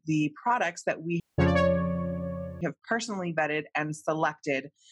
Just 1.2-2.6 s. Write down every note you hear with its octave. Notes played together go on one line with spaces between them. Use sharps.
F2 C#3 F3 C#5
D5
C#5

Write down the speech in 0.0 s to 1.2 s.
the products that we